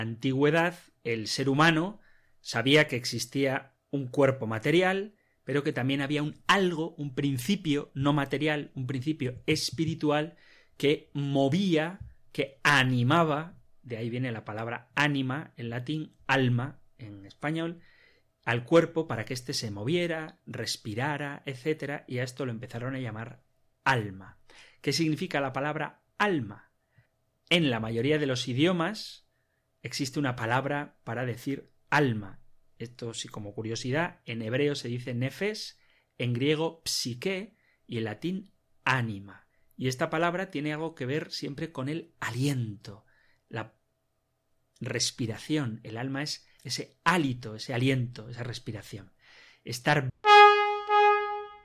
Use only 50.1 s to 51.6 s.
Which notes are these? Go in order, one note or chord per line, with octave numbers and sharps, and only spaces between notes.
G#4
G#4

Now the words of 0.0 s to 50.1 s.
antigüedad el ser humano sabía que existía un cuerpo material, pero que también había un algo, un principio no material, un principio espiritual que movía, que animaba, de ahí viene la palabra ánima en latín, alma en español, al cuerpo para que éste se moviera, respirara, etc. Y a esto lo empezaron a llamar alma. ¿Qué significa la palabra alma? En la mayoría de los idiomas existe una palabra para decir alma. Esto sí como curiosidad, en hebreo se dice nefes, en griego psique y en latín ánima. Y esta palabra tiene algo que ver siempre con el aliento, la respiración. El alma es ese hálito, ese aliento, esa respiración. Estar